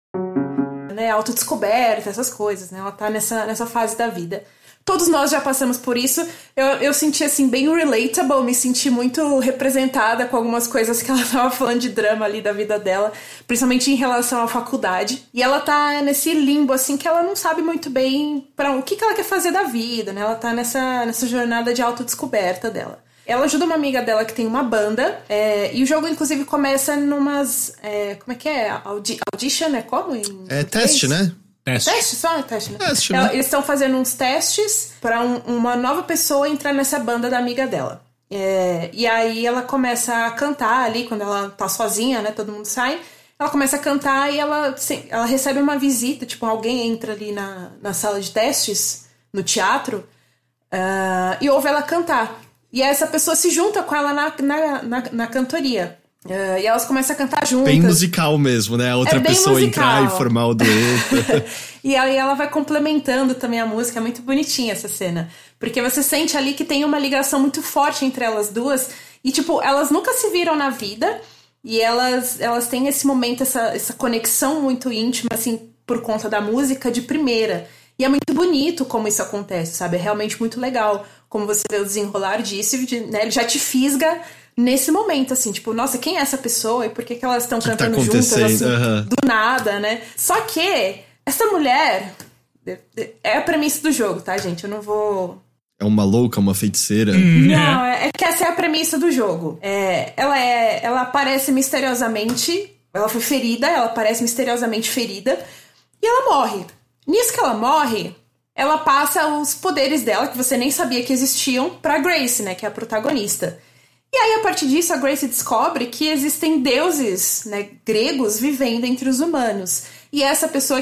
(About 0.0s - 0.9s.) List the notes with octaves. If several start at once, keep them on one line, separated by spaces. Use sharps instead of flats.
F#3
C#3
C#3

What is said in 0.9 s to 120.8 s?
né, autodescoberta, essas coisas, né? Ela tá nessa, nessa fase da vida. Todos nós já passamos por isso. Eu, eu senti, assim, bem relatable, me senti muito representada com algumas coisas que ela tava falando de drama ali da vida dela, principalmente em relação à faculdade. E ela tá nesse limbo, assim, que ela não sabe muito bem para o que, que ela quer fazer da vida, né? Ela tá nessa, nessa jornada de autodescoberta dela. Ela ajuda uma amiga dela que tem uma banda, é, e o jogo, inclusive, começa numas. É, como é que é? Audi audition, é como? Em é teste, né? Teste. Teste só? É teste, né? Teste, né? Eles estão fazendo uns testes para um, uma nova pessoa entrar nessa banda da amiga dela. É, e aí ela começa a cantar ali, quando ela tá sozinha, né? Todo mundo sai. Ela começa a cantar e ela, ela recebe uma visita, tipo, alguém entra ali na, na sala de testes, no teatro, uh, e ouve ela cantar. E essa pessoa se junta com ela na, na, na, na cantoria. Uh, e elas começam a cantar juntas. Bem musical mesmo, né? A outra É pessoa musical. entrar e formar o dueto. e aí ela vai complementando também a música, é muito bonitinha essa cena. Porque você sente ali que tem uma ligação muito forte entre elas duas. E, tipo, elas nunca se viram na vida. E elas, elas têm esse momento, essa, essa conexão muito íntima, assim, por conta da música de primeira. E é muito bonito como isso acontece, sabe? É realmente muito legal como você vê o desenrolar disso, de, né? Ele já te fisga nesse momento, assim, tipo, nossa, quem é essa pessoa e por que, que elas estão tá cantando juntas, acontecendo? assim, Aham. do nada, né? Só que essa mulher é a premissa do jogo, tá, gente? Eu não vou. é uma louca, uma feiticeira. Não, é é que essa é a premissa do jogo. É, ela é. Ela aparece misteriosamente. Ela foi ferida, ela aparece misteriosamente ferida. E ela morre. Nisso que ela morre, ela passa os poderes dela, que você nem sabia que existiam, pra Grace, né? Que é a protagonista. E aí, a partir disso, a Grace descobre que existem deuses né, gregos vivendo entre os humanos. E essa pessoa